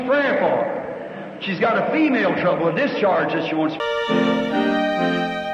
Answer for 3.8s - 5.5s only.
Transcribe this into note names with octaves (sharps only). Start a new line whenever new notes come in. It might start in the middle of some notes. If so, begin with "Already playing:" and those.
Already playing: A#4 D5
D3 F3 A3 C4
G3 A#3 D4 D#5 G5
F3 A3 C4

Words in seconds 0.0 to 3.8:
prayer for. She's got a female trouble, a discharge that she wants